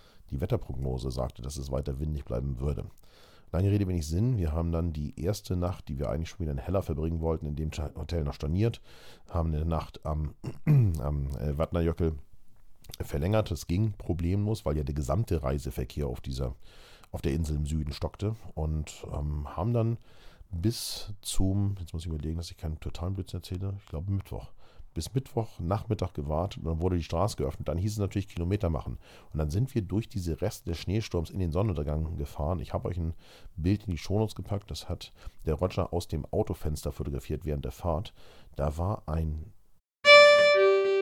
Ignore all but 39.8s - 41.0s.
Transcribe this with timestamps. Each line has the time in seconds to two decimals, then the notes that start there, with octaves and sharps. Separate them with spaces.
40.05 D5
40.56 G4